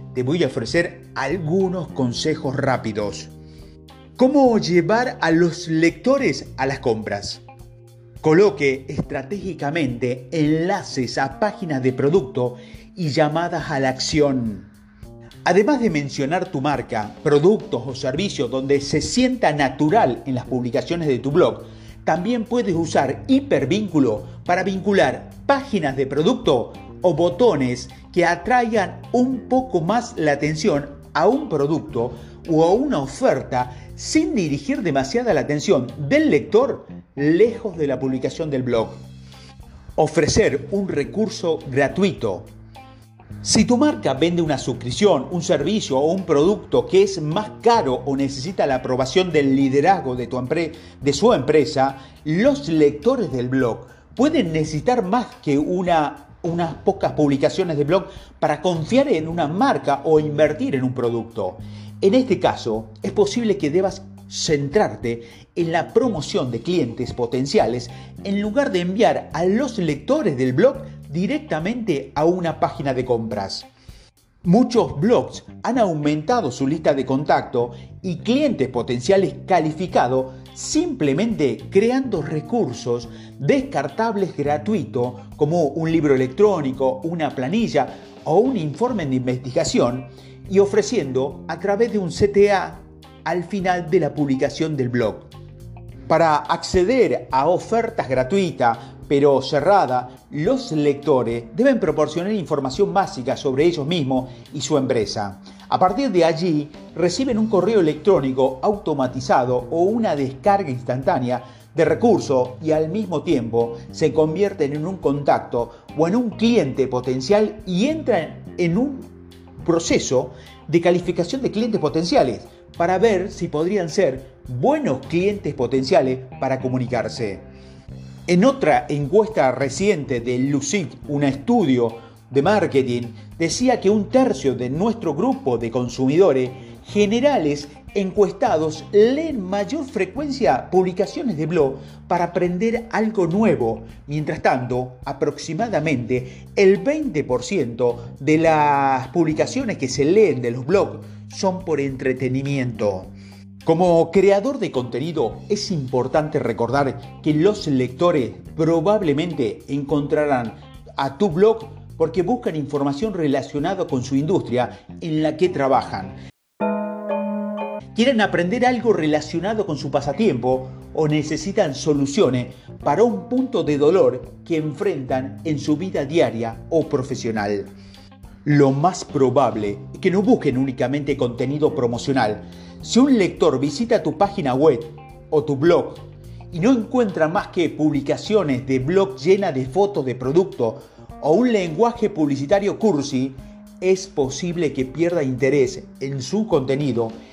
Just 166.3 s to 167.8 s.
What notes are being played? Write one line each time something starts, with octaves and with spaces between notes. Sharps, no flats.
G#3 E4 G#4 B4 E5 A5
G#4 D5 F#5 A5 C#6
G#4 C#5 F#5 A5 C#6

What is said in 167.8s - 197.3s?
quieren aprender algo relacionado con su pasatiempo o necesitan soluciones para un punto de dolor que enfrentan en su vida diaria o profesional. Lo más probable es que no busquen únicamente contenido promocional. Si un lector visita tu página web o tu blog y no encuentra más que publicaciones de blog llenas de fotos de producto o un lenguaje publicitario cursi, es posible que pierda interés en su contenido